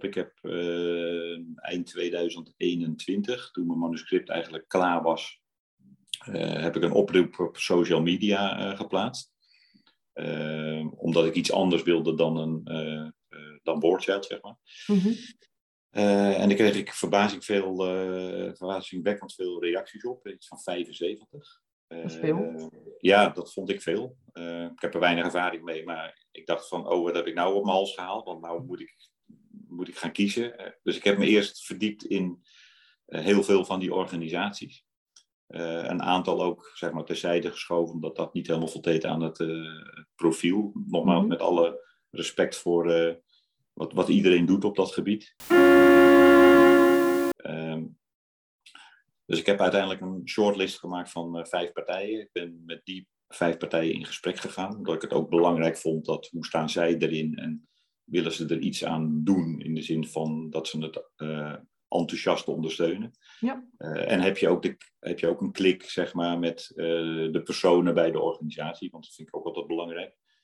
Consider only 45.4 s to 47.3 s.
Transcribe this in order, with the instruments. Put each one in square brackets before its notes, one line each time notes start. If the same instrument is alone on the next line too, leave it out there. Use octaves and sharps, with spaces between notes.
[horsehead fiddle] C#4 F4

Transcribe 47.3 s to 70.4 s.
Ehm, dus ik heb uiteindelijk een shortlist gemaakt van vijf partijen. Ik ben met die vijf partijen in gesprek gegaan, omdat ik het ook belangrijk vond dat hoe staan zij erin en willen ze er iets aan doen in de zin van dat ze het uh, enthousiast ondersteunen. Ja. Uh, en heb je, ook de, heb je ook een klik zeg maar, met uh, de personen bij de organisatie, want dat vind ik ook altijd belangrijk.